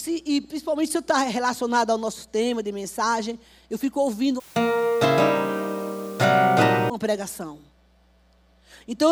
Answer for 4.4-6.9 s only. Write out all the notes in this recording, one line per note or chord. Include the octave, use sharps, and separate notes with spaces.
A#3
C#3 E4 C5 C6
G3 D#4
C3 F#3 G3 F5 F#5
A#2 D#4 B4 A5 A#5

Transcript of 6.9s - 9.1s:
uma pregação. Então